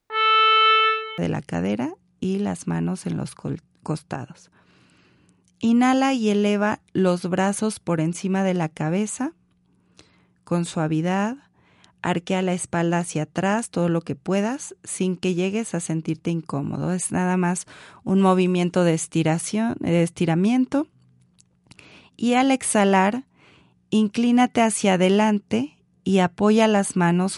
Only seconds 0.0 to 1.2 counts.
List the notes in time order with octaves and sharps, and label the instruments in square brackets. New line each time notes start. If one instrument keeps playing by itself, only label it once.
[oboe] A4